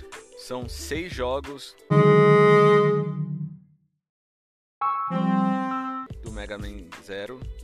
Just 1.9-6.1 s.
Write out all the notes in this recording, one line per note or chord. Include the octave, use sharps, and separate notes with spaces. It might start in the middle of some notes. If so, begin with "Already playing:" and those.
D3 D#3 F#3 G#3
G#5 C#6 E6
F3 G3 C4
E6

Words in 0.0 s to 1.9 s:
São seis jogos